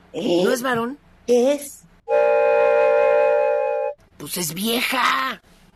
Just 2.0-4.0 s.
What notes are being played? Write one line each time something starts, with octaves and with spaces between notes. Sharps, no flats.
A#4 C5 D5 G#5